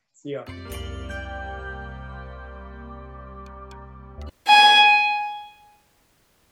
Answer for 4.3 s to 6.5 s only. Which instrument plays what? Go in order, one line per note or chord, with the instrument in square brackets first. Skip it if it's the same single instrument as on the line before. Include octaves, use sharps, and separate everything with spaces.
[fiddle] G#5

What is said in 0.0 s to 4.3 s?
Szia!